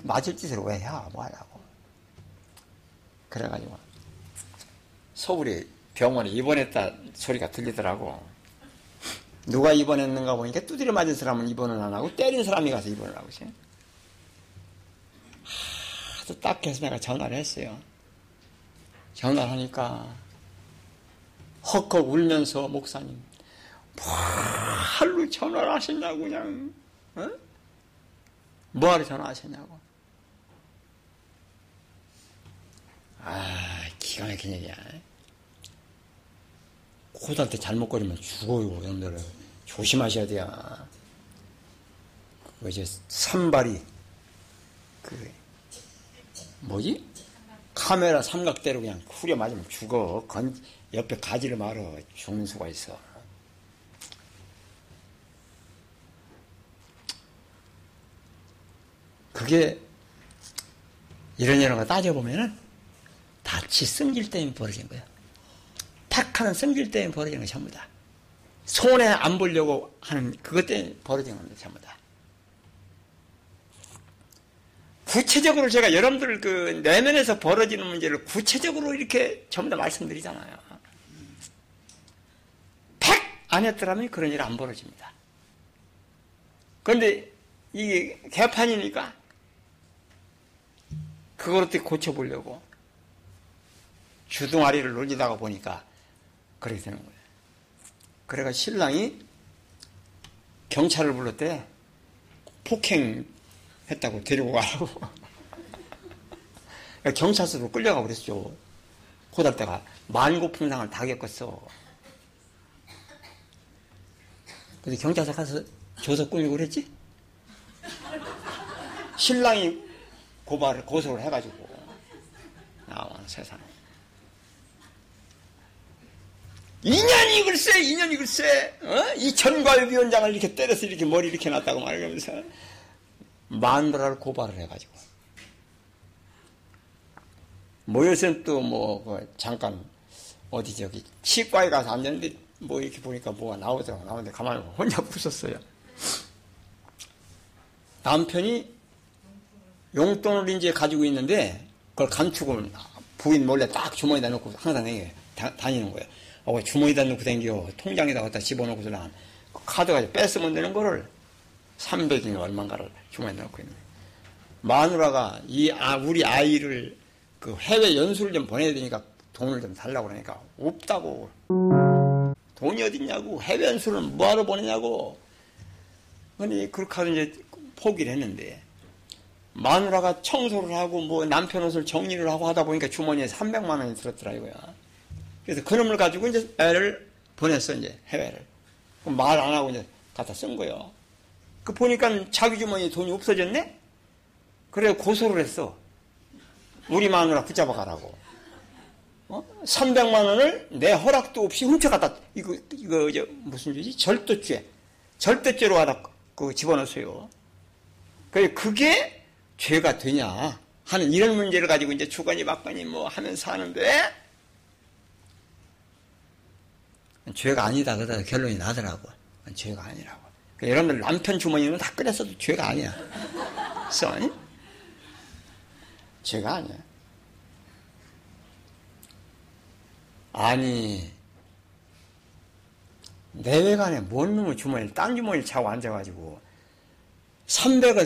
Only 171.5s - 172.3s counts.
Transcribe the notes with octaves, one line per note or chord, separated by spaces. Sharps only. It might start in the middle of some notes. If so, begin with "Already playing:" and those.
Already playing: F#3
C#3